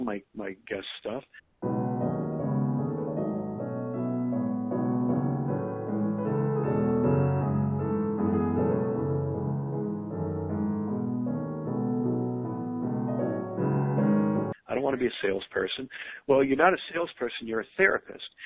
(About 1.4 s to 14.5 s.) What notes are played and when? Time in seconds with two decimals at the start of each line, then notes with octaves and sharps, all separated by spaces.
1.62 C#2 B2 F#3 B3 B4
2.01 D#2 D#3 F#3 C#4 D#5
2.39 D#2 C#3 G#3 B3 C#5
2.78 D#2 D#3 A3 C#4 G#4
2.88 A4
2.97 B4
3.07 C#5
3.17 G#2 F#3 A3 D#5
3.55 B2 A3 C#4
3.94 B2 F#3 B3 E5
4.32 A2 G#3 B3 C#5
4.71 C#2 B2 F#3 B3 C#5
5.09 D#2 C#3 F#3 C#4 C#5
5.48 A2 F#3 A3 C#4 B4
5.87 A2 E3 G#3 C#4
6.18 B4
6.25 C#2 C#3 E3 A4
6.56 G#4
6.64 E2 B2 G#3 C#4 A4
7.02 F#2 C#3 F#3 C#4
7.40 F#2 C#3 G#3 G#4
7.79 G#2 E3 A3 A4
8.18 F#2 E3 G#3 B3 G#4
8.26 A4
8.33 G#4
8.56 C#2 B2 F#3 A3 C#4 A4
8.68 B4
8.80 A4
8.95 F#2 C#3 E3 A3 C#4
9.34 C#2 C#3 E3 G#3
9.72 G#2 E3 G#3
10.10 F#2 D#3 A3 C#4 A4
10.49 G#2 E3 A3 G#4
10.88 B2 G#3 B3
11.26 D#2 D#3 A3 C#4
11.65 C#2 B2 G#3 B3 A4
12.04 B2 F#3 B3
12.42 A2 E3 B3
12.81 C#2 B2 A3
13.08 D#5
13.19 A2 F#3 C#4 C#5
13.57 C#2 C#3 F#3 B4
13.96 G#2 D#3 G#3 C#4
14.34 A2 F#3 C#4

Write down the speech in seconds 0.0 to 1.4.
my, my guest stuff.